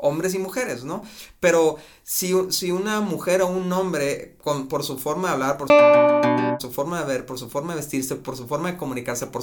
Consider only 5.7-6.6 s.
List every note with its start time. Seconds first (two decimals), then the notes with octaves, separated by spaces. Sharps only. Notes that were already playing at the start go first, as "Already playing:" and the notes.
Already playing: D4
5.79 B2
5.93 B2
6.09 B2
6.23 B2
6.38 G3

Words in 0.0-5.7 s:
hombres y mujeres, ¿no? Pero si, si una mujer o un hombre, con, por su forma de hablar, por